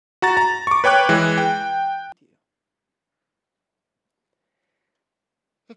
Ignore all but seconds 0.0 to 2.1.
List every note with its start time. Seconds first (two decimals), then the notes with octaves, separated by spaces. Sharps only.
0.22 F#4 A#5 A6
0.37 A#5
0.67 C#6 D6
0.84 B4 C#5 G5 D6 F#6
1.09 E3 G#3
1.38 G5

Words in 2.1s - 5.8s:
Dio. E